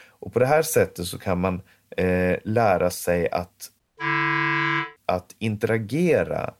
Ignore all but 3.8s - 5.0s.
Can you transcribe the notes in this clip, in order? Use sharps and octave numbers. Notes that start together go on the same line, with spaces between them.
D3 E4